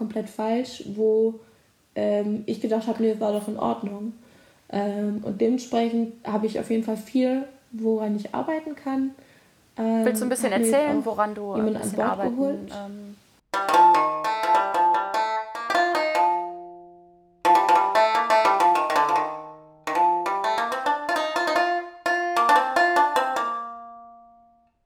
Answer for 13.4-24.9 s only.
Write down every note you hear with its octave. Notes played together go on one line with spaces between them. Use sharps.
G3
D#3
F3
D#3
A3
F3
G3
F3
G3
A3
A#3
G4
F4
D#4
F3
F3
G3
F3
G3
A3
A#3
A3
G3
F3
D#3
D#3
D3
F3
D#3
D#3
F3
G3
A3
A#3
C4
D4
F4
D#4
F4
D#4
F4
F4
A#3
D4
C4
F4
D4
C4
A#3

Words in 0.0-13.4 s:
komplett falsch, wo ähm, ich gedacht habe, nee, es war doch in Ordnung. Ähm, und dementsprechend habe ich auf jeden Fall viel, woran ich arbeiten kann. Ähm, Willst du ein bisschen erzählen, woran du ein bisschen arbeiten ähm,